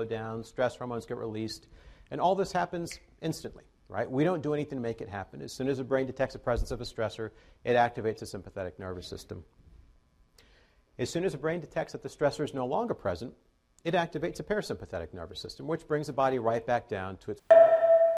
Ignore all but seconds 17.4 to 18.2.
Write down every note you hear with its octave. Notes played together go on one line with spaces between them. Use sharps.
E5